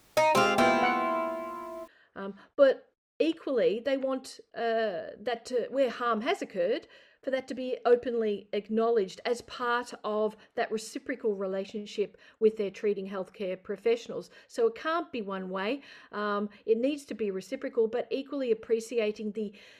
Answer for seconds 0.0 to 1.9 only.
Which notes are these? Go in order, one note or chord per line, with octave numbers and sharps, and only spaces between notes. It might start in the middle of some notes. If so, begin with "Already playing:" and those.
D#4
G#3 C4 F4 G4
A#3 B3 E4 F4 G5
F#5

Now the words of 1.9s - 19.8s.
Um, but equally, they want uh, that to, where harm has occurred, for that to be openly acknowledged as part of that reciprocal relationship with their treating healthcare professionals. So it can't be one way. Um, it needs to be reciprocal, but equally appreciating the